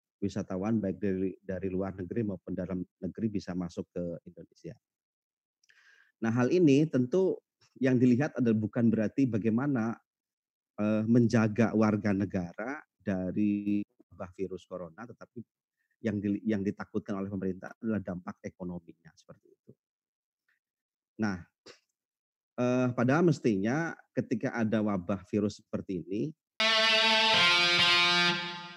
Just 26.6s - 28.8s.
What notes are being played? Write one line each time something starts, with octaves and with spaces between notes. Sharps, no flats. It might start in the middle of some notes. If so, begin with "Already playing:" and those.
Already playing: A3
F3
F3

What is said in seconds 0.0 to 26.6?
wisatawan baik dari dari luar negeri maupun dalam negeri bisa masuk ke Indonesia. Nah, hal ini tentu yang dilihat adalah bukan berarti bagaimana eh, menjaga warga negara dari wabah virus corona, tetapi yang di- yang ditakutkan oleh pemerintah adalah dampak ekonominya seperti itu. Nah, eh, padahal mestinya ketika ada wabah virus seperti ini,